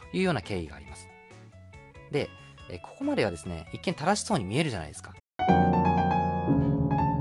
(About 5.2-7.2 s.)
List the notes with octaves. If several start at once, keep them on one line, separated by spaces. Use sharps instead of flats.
F#5
F2 D3 F#3 A#3 G5
A5
G#5
G5
G#5
E1 D2 C#3
G#5
A5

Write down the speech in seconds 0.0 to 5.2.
いうような経緯があります。で、えここまではですね、一見正しそうに見えるじゃないですか。